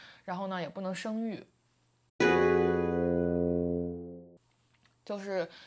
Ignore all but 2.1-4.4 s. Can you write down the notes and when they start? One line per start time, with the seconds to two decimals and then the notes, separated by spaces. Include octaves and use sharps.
2.20 F2 F#4 G#4 B4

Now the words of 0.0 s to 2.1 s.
然后呢也不能生育，